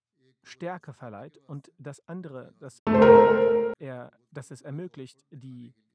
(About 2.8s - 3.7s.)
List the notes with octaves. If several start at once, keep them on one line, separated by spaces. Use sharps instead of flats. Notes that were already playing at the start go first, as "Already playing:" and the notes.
A3
C5
A#4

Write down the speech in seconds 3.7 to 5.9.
er, dass es ermöglicht, die